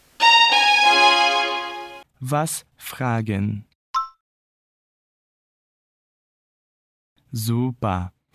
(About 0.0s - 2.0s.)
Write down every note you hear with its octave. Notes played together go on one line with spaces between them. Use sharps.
A#5
G#5
C#4 F4 G#4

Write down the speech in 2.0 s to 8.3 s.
was fragen. Super.